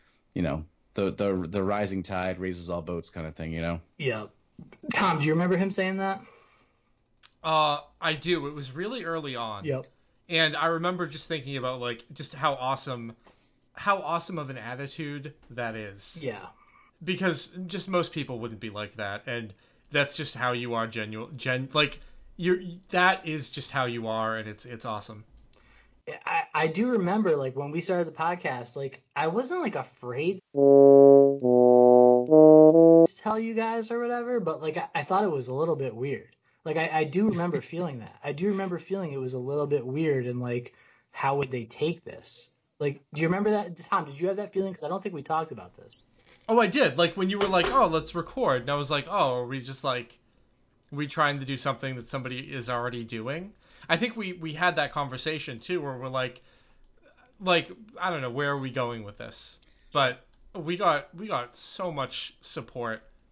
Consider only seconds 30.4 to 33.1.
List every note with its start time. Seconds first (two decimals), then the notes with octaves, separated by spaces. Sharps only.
30.57 C#3
31.44 B2
32.30 D#3
32.73 E3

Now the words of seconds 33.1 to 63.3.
to tell you guys or whatever, but like I, I thought it was a little bit weird. Like I, I do remember feeling that. I do remember feeling it was a little bit weird and like how would they take this? Like, do you remember that, Tom? Did you have that feeling? Because I don't think we talked about this. Oh, I did. Like when you were like, "Oh, let's record," and I was like, "Oh, are we just like, we trying to do something that somebody is already doing?" I think we we had that conversation too, where we're like, like I don't know where are we going with this, but we got we got so much support